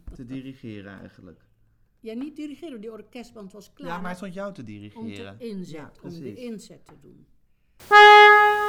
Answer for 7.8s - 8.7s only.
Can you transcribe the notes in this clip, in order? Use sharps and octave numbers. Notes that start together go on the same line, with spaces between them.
G#4